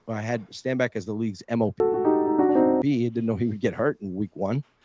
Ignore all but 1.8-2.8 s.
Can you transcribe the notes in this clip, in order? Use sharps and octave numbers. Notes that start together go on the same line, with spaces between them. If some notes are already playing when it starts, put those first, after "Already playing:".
Already playing: F#4 A4
F#4
D#4 G4
D#4
D4 F#4
D4
C4 D#4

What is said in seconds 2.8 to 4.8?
I didn't know he would get hurt in week one.